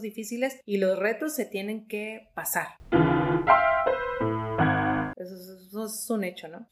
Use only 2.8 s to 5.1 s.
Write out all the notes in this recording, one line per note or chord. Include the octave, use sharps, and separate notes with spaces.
D#2 C#3 E3 F4
E5 F5 G5 C6 E6
B4 C5
A2
G#1 F#5 G#6